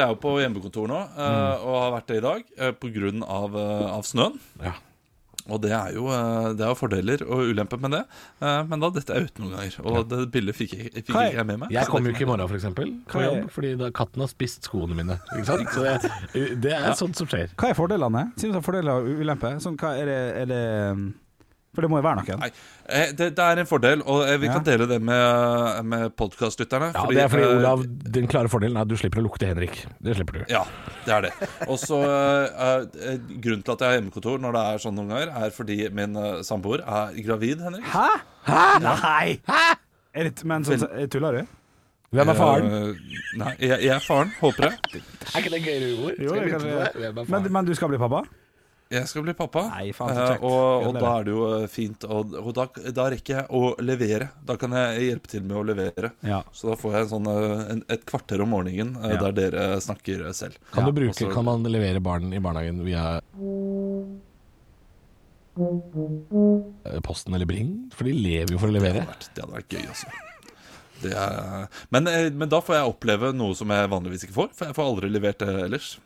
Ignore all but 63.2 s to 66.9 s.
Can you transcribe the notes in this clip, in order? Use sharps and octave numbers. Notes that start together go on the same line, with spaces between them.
G3
F3
D#3
G#3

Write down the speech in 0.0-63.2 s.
Jeg er jo på hjemmekontor nå, eh, Mm. og har vært det i dag eh, på grunn av, eh, av snøen. Ja. Og det er, jo, eh, det er fordeler og ulemper med det, eh, men da detter jeg ut noen ganger. Og det bildet fikk, jeg- fikk er- jeg med meg. Jeg kommer jo ikke i morgen, for eksempel, på er- jobb, fordi da katten har spist skoene mine. Ikke sant? Så det, det er sånt som skjer. Hva er fordelene? Si noe om fordeler og ulemper. Sånn, hva er det, er det For det må jo være noen. Nei, eh, det, det er en fordel, og eh, vi Ja. kan dele det med, med podkastlytterne. Ja, det er fordi, Olav, den klare fordelen er at du slipper å lukte Henrik. Det slipper du. Ja, det er det. Og så eh, eh, Grunnen til at jeg har hjemmekontor når det er sånn noen ganger, er fordi min eh, samboer er gravid, Henrik. Hæ? Hæ? Nei! Hæ? Er det, men sånn, tuller du? Hvem er faren? Eh, nei, jeg, jeg er faren, håper jeg. Er ikke det gøyere ord? Jo, det jeg kan Men, men du skal bli pappa? Jeg skal bli pappa, Nei, faen, eh, og, og da er det jo eh, fint. Og, og da, da rekker jeg å levere. Da kan jeg hjelpe til med å levere. Ja. Så da får jeg en sånn, eh, en, et kvarter om morgenen Ja. der dere snakker selv. Kan, du bruke, også, kan man levere barn i barnehagen via